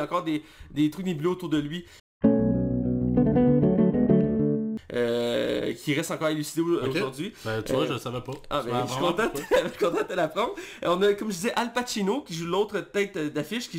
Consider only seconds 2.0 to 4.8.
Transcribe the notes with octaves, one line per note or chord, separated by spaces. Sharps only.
B2 A3 C#4
B1
B2
B1
B2
B1
D3 B3
A3
D2 G#3 B3
D3
D2 F#3 A3
D3 F#3 A3
D2 G#3 B3
D3 F#3 A3
D2
D3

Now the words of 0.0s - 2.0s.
encore des, des trucs nébuleux autour de lui